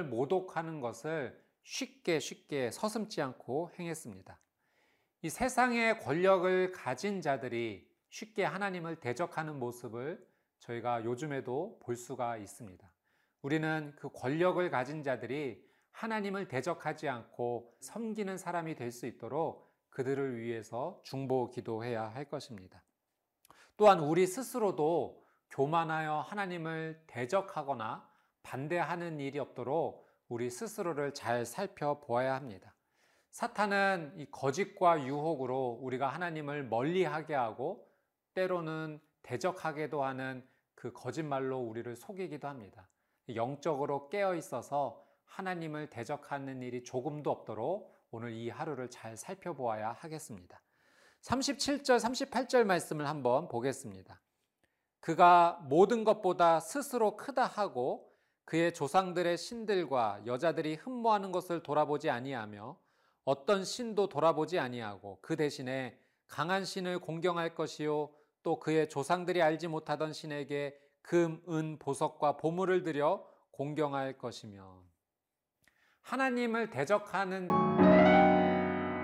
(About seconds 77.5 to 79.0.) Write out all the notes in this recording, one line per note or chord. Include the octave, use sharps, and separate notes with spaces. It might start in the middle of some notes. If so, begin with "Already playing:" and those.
Already playing: G2 D#3 F#3 A3 G#5 C#6
F#2 D3 F#3 B3 D#4 D#5
E5
F5
F#5
G5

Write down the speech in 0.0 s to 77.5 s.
모독하는 것을 쉽게 쉽게 서슴지 않고 행했습니다. 이 세상의 권력을 가진 자들이 쉽게 하나님을 대적하는 모습을 저희가 요즘에도 볼 수가 있습니다. 우리는 그 권력을 가진 자들이 하나님을 대적하지 않고 섬기는 사람이 될수 있도록 그들을 위해서 중보 기도해야 할 것입니다. 또한 우리 스스로도 교만하여 하나님을 대적하거나 반대하는 일이 없도록 우리 스스로를 잘 살펴보아야 합니다. 사탄은 이 거짓과 유혹으로 우리가 하나님을 멀리하게 하고 때로는 대적하게도 하는 그 거짓말로 우리를 속이기도 합니다. 영적으로 깨어 있어서 하나님을 대적하는 일이 조금도 없도록 오늘 이 하루를 잘 살펴보아야 하겠습니다. 37절, 38절 말씀을 한번 보겠습니다. 그가 모든 것보다 스스로 크다 하고 그의 조상들의 신들과 여자들이 흠모하는 것을 돌아보지 아니하며 어떤 신도 돌아보지 아니하고 그 대신에 강한 신을 공경할 것이요 또 그의 조상들이 알지 못하던 신에게 금, 은, 보석과 보물을 들여 공경할 것이며 하나님을 대적하는